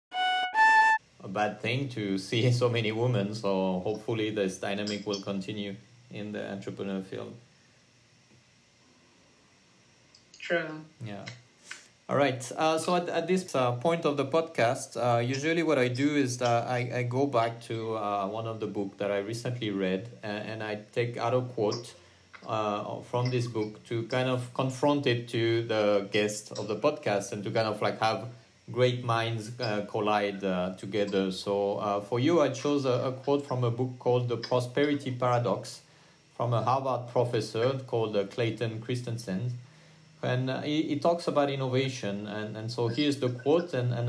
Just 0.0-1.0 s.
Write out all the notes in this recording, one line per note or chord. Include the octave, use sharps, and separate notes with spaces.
F#5
A5